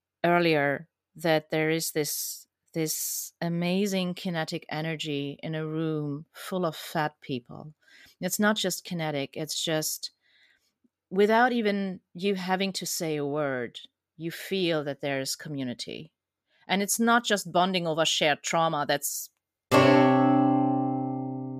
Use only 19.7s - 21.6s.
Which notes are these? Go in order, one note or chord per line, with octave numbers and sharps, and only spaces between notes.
C3 C4 D4 C#5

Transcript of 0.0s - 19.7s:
earlier that there is this this amazing kinetic energy in a room full of fat people. It's not just kinetic. It's just without even you having to say a word, you feel that there's community and it's not just bonding over shared trauma that's